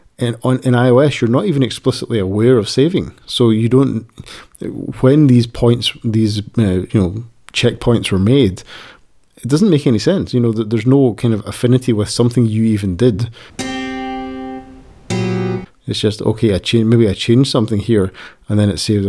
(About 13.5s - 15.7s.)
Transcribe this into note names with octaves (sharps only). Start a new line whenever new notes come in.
C4 G4
A#2 F#3 B3 G4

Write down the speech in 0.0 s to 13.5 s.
in, on, in iOS, you're not even explicitly aware of saving. So you don't, when these points, these, uh, you know, checkpoints were made, it doesn't make any sense. You know, there's no kind of affinity with something you even did.